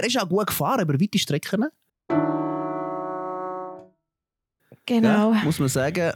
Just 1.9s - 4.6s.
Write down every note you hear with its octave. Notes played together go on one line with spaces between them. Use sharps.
D#3 F#3 D4 E4